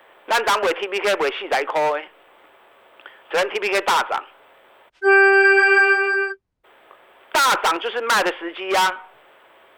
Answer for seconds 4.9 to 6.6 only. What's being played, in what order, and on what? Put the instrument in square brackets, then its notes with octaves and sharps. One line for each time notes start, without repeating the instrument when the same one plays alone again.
[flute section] G4 G6